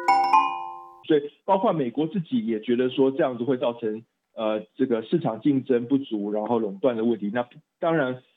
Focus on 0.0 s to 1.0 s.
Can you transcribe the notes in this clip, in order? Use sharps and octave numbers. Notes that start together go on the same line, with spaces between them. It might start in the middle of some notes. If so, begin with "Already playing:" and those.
Already playing: F4 C5
G5 B5
B5
A5 C6